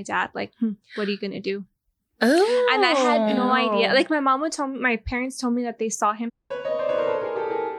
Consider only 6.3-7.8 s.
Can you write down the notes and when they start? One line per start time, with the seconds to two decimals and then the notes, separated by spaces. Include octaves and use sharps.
6.50 B4 C#5
6.65 C#5 D#5
6.79 C5 D5
6.89 B4 C#5
6.98 A#4 C5
7.07 A4 B4
7.21 G#4 A#4
7.35 G4 A4
7.49 G#4 A#4